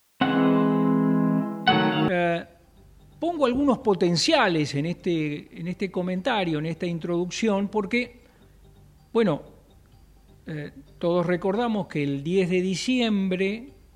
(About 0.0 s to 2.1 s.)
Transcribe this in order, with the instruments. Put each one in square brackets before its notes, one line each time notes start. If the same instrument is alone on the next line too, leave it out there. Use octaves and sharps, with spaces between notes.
[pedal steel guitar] E3 G#3 C4 F#5
D#3 F#3 A3 F#5
F5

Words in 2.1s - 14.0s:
Pongo algunos potenciales en este, en este comentario, en esta introducción, porque, bueno, eh, todos recordamos que el 10 de diciembre,